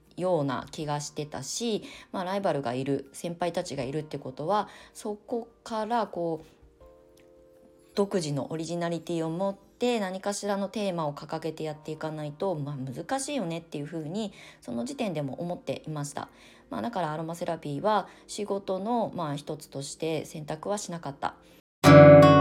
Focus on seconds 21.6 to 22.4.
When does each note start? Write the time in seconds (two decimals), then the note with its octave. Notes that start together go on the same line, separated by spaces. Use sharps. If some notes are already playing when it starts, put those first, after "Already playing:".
21.84 F#2 D3 E3
22.22 F#4